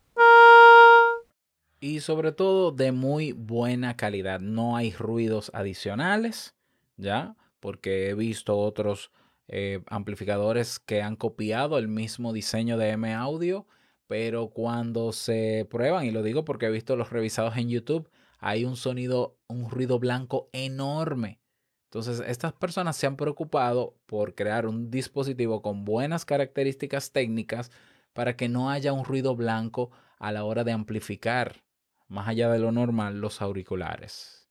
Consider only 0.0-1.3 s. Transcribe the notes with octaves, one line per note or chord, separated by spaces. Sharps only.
A#4